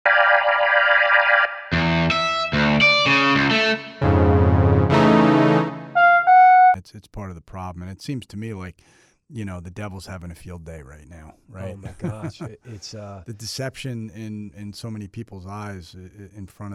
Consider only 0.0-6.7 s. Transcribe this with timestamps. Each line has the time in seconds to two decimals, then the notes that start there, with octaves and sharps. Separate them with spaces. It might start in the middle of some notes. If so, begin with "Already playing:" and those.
0.06 D5 F5 G5 G#5 A#5 B5
1.73 E2
2.11 E5
2.53 D2
2.81 D5
3.06 C#3
3.35 C#2
3.51 A3
4.01 F2 G#2 C#3
4.90 C#3 E3 A3 D#4
5.96 F5
6.28 F#5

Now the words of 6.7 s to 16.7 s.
It's it's part of the problem, and it seems to me like you know the devil's having a field day right now, right? Oh my gosh, it's uh, the deception in in so many people's eyes in front